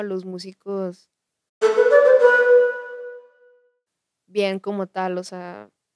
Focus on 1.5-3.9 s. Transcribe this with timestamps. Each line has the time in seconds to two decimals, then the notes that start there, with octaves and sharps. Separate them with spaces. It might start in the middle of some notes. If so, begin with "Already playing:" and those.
1.62 A4
1.76 B4
1.91 D5
2.05 C5
2.20 B4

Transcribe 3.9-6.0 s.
bien como tal, o sea,